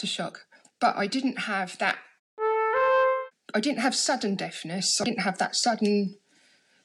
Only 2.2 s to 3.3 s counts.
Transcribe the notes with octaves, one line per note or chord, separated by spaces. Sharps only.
A4
C5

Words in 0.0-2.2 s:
a shock. But I didn't have that.